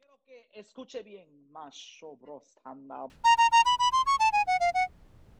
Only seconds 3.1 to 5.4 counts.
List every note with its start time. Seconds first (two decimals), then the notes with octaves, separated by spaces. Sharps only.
3.24 A#5
3.38 A#5
3.52 A#5
3.65 B5
3.79 B5
3.92 C6
4.06 C#6
4.19 A5
4.33 G#5
4.47 F#5
4.60 F5
4.74 F#5